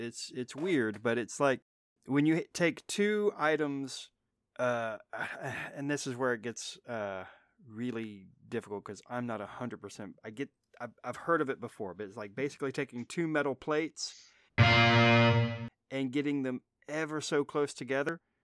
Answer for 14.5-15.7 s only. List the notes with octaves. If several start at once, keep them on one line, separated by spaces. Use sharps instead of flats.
A#2 F5